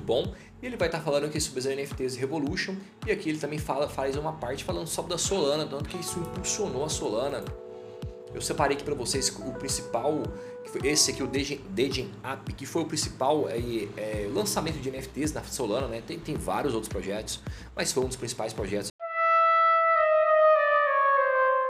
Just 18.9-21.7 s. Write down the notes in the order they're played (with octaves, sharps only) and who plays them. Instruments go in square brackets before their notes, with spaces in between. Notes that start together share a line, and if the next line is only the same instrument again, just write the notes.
[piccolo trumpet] E5
D#5
D#5
D5
C#5
C5